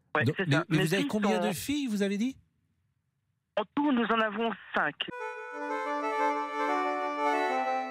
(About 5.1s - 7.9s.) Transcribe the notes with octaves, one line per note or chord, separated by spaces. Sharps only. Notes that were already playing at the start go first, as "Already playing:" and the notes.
Already playing: B4
A4
A4
D4
B4
A4 C5
D4 D5
A4 E5
D5
D4 C5
D5
A4
D4
C5
F#4 D5
D4
D4
A4
F#5
F#4 E5
C4
C4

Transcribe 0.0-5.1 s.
ouais, Donc, c'est mais, ça. mais vous avez combien sont- de filles, vous avez dit? En tout, nous en avons cinq,